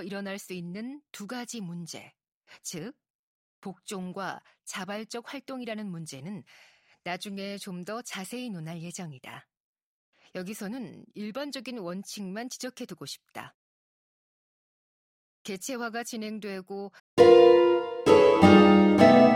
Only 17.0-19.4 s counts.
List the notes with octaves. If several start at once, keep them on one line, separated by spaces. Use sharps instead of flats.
F4 A#4 B4 F5
E4 G#4 A4 B4 C#5
G3 D#4 F4 G#4
C3 A3 B3 D#4 E5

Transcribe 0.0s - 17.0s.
일어날 수 있는 두 가지 문제, 즉, 복종과 자발적 활동이라는 문제는 나중에 좀더 자세히 논할 예정이다. 여기서는 일반적인 원칙만 지적해두고 싶다. 개체화가 진행되고